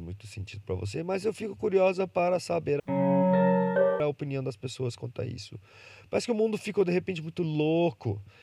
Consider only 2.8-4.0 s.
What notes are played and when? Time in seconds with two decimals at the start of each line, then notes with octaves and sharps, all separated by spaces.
2.88 C#3 F#3
3.33 A#4 A5
3.76 G4 C#5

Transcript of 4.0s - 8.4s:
a opinião das pessoas quanto a isso. Parece que o mundo ficou de repente muito louco